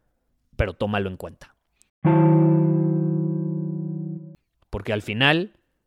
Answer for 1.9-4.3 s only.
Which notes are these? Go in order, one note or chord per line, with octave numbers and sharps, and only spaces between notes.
D#3 F#3 E4 C5 A5